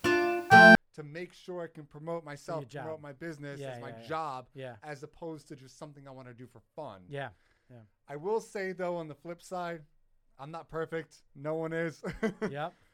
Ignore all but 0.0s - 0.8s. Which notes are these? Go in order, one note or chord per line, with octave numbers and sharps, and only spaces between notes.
D4 F4
F3 A3 G5